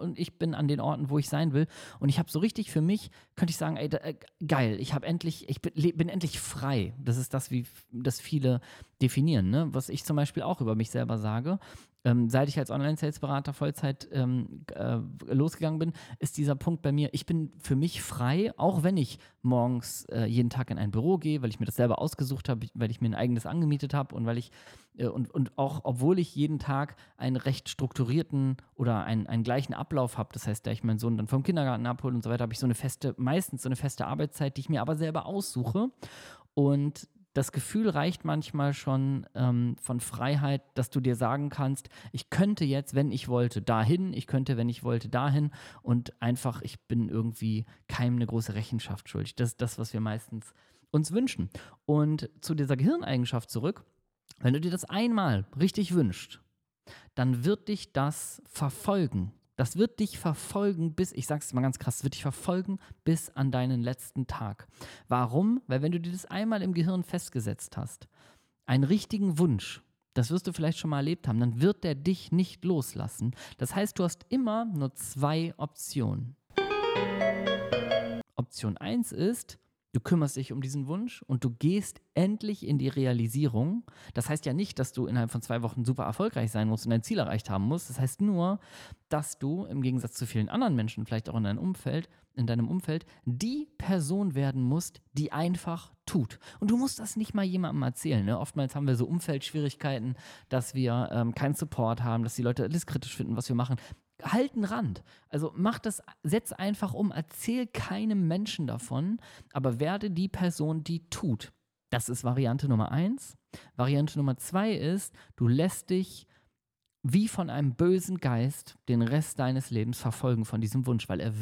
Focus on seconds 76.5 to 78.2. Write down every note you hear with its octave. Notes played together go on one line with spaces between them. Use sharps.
G4
G#4
A#4
A#2 G3 A#3 G#4 B4
C#5 E5
A#4 C#5
A#2 A#3 B4 D#5
C#5 E5